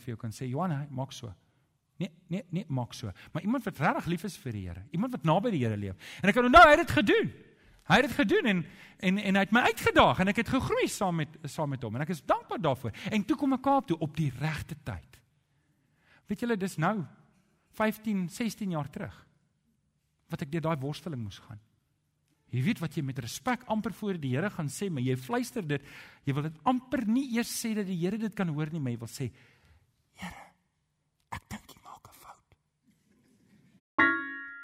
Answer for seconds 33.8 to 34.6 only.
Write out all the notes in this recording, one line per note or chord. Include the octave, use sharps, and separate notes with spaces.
C#6 F6 G#6 A#6 B6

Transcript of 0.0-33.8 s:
vir jou kan sê, "Johan, maak so." Nee, nee, nee, maak so. Maar iemand wat regtig lief is vir die Here, iemand wat naby die Here leef. En ek kan onthou hy het dit gedoen. Hy het dit gedoen en en en hy het my uitgedaag en ek het gegroei saam met saam met hom en ek is dankbaar daarvoor. En toe kom ek Kaap toe op die regte tyd. Weet julle, dis nou 15, 16 jaar terug wat ek deur daai worsteling moes gaan. Jy weet wat jy met respek amper voor die Here gaan sê, maar jy fluister dit. Jy wil dit amper nie eers sê dat die Here dit kan hoor nie, maar jy wil sê, Here, ek dink